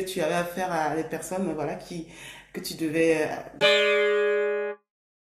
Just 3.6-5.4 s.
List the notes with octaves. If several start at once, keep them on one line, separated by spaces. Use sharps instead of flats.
G#3 D5